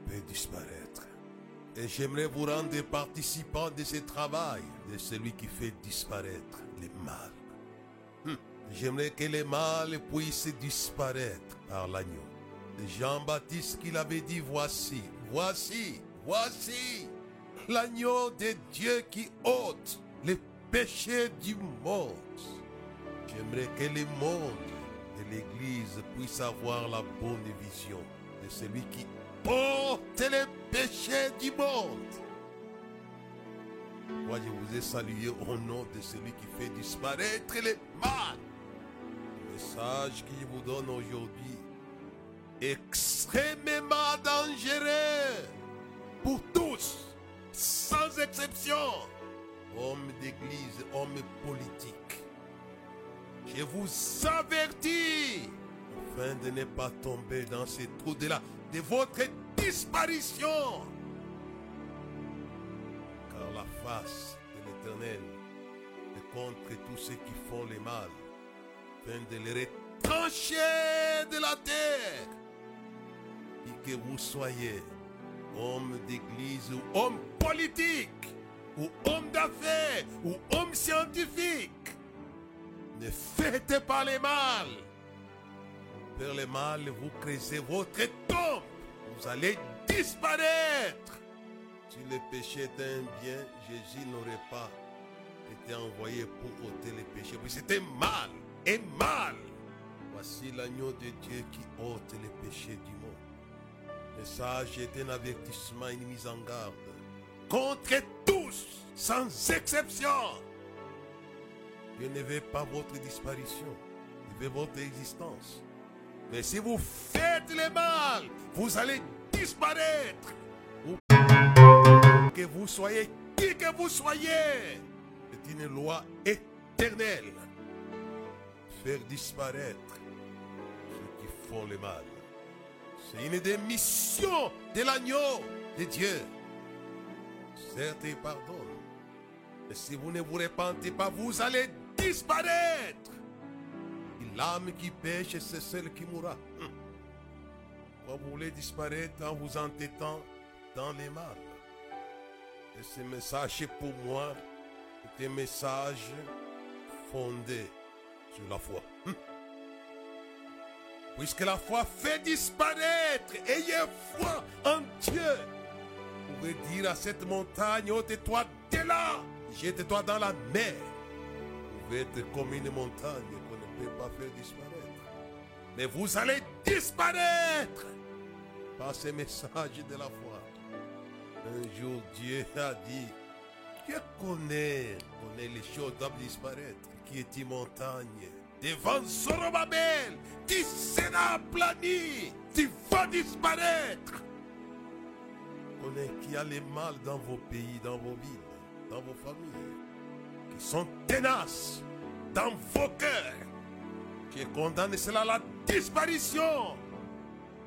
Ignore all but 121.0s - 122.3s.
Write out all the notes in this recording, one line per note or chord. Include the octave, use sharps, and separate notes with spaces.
C#3
C#3
C3
C3
C#3